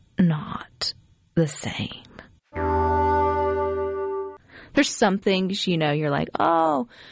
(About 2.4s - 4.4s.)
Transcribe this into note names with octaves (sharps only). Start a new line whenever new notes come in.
E2 D4 G4